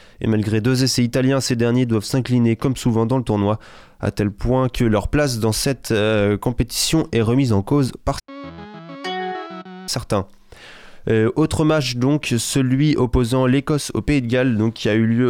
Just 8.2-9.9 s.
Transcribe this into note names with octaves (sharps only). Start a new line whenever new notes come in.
C#4
E2
G#3
E3
C#4
F#3 F#4
G#4
E4
F#3
F#3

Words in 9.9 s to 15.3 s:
certains. Euh, autre match donc, celui opposant l'Écosse au Pays de Galles, qui a eu lieu